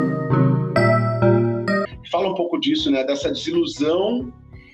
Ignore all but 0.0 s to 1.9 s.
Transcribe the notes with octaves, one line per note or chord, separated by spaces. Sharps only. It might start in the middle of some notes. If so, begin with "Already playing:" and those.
Already playing: C3 D#3 F#3 D#5
C3 D#3 F#3
A#2 G3 E5
A#2 G3
G3 D#5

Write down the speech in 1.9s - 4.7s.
Fala um pouco disso, né? Dessa desilusão